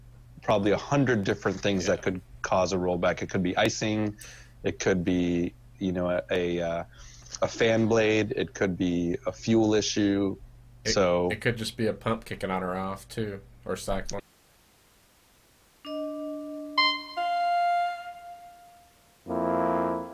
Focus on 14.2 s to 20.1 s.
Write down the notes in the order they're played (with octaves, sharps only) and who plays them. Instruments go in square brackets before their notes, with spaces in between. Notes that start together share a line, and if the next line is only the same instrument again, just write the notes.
[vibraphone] D4 D#5
[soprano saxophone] C6
[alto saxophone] F5
[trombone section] F2 A#3 E4